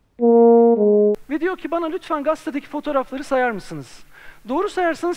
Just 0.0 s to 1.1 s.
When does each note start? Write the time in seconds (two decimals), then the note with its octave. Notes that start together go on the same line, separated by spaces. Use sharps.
0.21 A#3
0.77 G#3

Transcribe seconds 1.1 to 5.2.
Ve diyor ki bana lütfen gazetedeki fotoğrafları sayar mısınız? Doğru sayarsanız